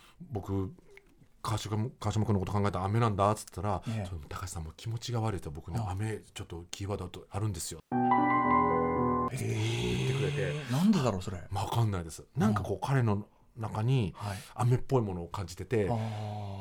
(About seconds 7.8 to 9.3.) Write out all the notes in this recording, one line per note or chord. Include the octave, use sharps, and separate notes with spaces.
B2 G5
B5
D4
C6
E2
C6
B3
B2